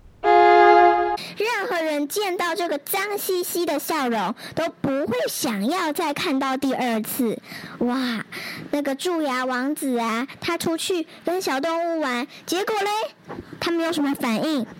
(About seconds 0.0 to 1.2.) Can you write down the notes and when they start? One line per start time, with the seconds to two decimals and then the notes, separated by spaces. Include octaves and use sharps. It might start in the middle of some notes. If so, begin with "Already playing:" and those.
0.24 F4 G#4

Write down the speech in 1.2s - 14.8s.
任何人见到这个脏兮兮的笑容都不会。想要再看到第二次，哇！那个蛀牙王子啊，他出去跟小动物玩，结果嘞，他没有什么反应。